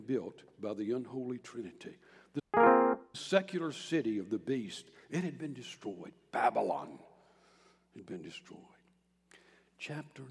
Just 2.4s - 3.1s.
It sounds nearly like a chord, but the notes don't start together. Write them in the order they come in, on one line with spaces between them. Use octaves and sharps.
G#4 A#3 A#4 F4 C4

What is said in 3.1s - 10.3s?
secular city of the beast. It had been destroyed. Babylon had been destroyed. Chapter